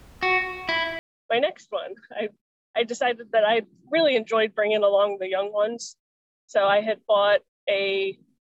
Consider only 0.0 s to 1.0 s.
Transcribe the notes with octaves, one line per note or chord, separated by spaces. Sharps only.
F#4
E4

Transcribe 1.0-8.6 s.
my next one. I I decided that I really enjoyed bringing along the young ones, so I had bought a